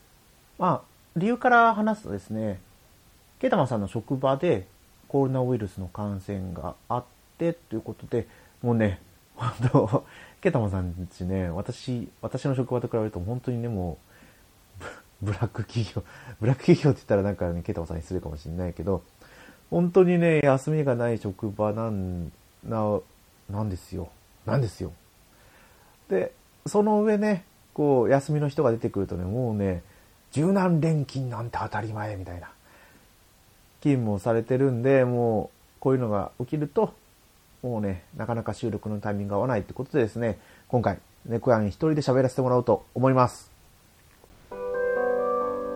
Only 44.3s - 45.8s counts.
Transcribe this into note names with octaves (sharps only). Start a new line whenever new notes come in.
G3 B4
C5
B3 C#5
D5
G2 C#5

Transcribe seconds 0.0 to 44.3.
まあ、理由から話すとですね、ケータマさんの職場でコロナウイルスの感染があってということで、もうね、本当ケータマさんちね、私、私の職場と比べると本当にね、もう、ブラック企業、ブラック企業って言ったらなんかね、ケータマさんに失礼かもしれないけど、本当にね、休みがない職場なんななんですよ。なんですよ。で、その上ね、こう、休みの人が出てくるとね、もうね、柔軟連勤なんて当たり前みたいな。勤務をされてるんで、もう、こういうのが起きると、もうね、なかなか収録のタイミングが合わないってことでですね、今回、猫やん一人で喋らせてもらおうと思います。